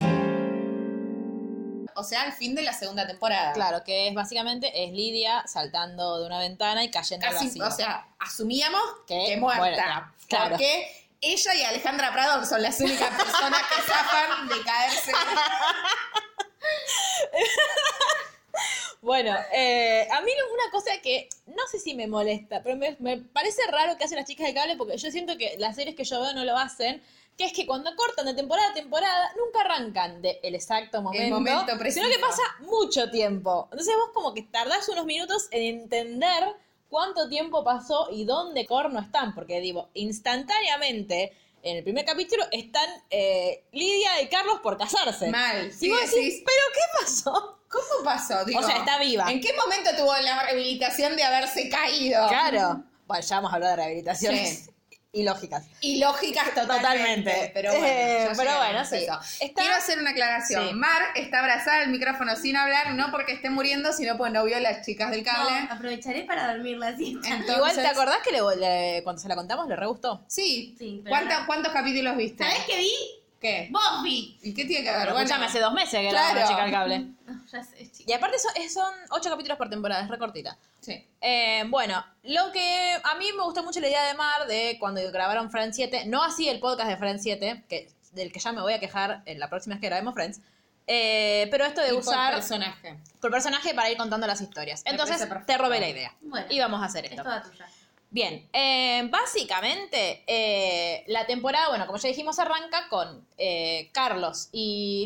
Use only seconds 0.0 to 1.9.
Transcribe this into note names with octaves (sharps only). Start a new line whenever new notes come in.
G3 A3 A#3 C#4 G4 C5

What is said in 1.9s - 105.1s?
O sea, al fin de la segunda temporada. Claro, que es básicamente es Lidia saltando de una ventana y cayendo al Casi, vacío. o sea, asumíamos Que que, muerta. muerta, claro. Porque ella y Alejandra Pradón son las únicas personas que zafan de caerse. Bueno, eh, a mí una cosa que no sé si me molesta, pero me, me parece raro que hacen las chicas de cable porque yo siento que las series que yo veo no lo hacen. Que es que cuando cortan de temporada a temporada, nunca arrancan del exacto momento, momento preciso. sino que pasa mucho tiempo. Entonces vos como que tardás unos minutos en entender cuánto tiempo pasó y dónde corno están, porque digo, instantáneamente en el primer capítulo están eh, Lidia y Carlos por casarse. Mal, Y sí, vos decís, decís- ¿pero qué pasó? ¿Cómo pasó? Digo, O sea, está viva. ¿En qué momento tuvo la rehabilitación de haberse caído? Claro. Bueno, ya vamos a hablar de rehabilitaciones Sí. Ilógicas. Y lógicas totalmente. Totalmente. Pero bueno, Eh, pero bueno, a sí. eso. Está- Quiero hacer una aclaración. Sí. Mar está abrazada al micrófono sin hablar, no porque esté muriendo, sino porque no vio a las chicas del cable. No, aprovecharé para dormir la. Entonces- Igual, ¿te acordás que le, le- cuando se la contamos le re gustó? Sí. Sí, pero ¿Cuánta- no. ¿Cuántos capítulos viste? ¿Sabés qué vi? ¿Qué? Vi. ¿Y qué tiene que ver? Pero Bueno, escuchame, hace dos meses que claro. la chica al cable. No, ya sé, chica. Y aparte son, es- son ocho capítulos por temporada, es recortita. Sí. Eh, bueno, lo que a mí me gustó mucho la idea de Mar de cuando grabaron Friends 7, no así el podcast de Friends 7, que, del que ya me voy a quejar en la próxima vez que grabemos Friends, eh, pero esto de Y por usar personaje. por personaje para ir contando las historias. Me Entonces te robé la idea. Bueno. y vamos a hacer Es esto. toda tuya. Bien, eh, básicamente eh, la temporada, bueno, como ya dijimos, arranca con eh, Carlos y